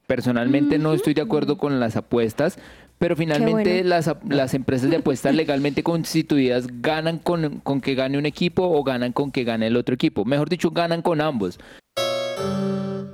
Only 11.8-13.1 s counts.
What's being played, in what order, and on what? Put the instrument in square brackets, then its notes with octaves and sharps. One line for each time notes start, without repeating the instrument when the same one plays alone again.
[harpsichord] B2 F4 E5 [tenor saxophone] C#5
[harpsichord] G2 C#3 A4 [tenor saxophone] G3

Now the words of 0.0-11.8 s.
Personalmente no estoy de acuerdo con las apuestas, pero finalmente bueno. las, ap- las empresas de apuestas legalmente constituidas ganan con, con que gane un equipo o ganan con que gane el otro equipo. Mejor dicho, ganan con ambos.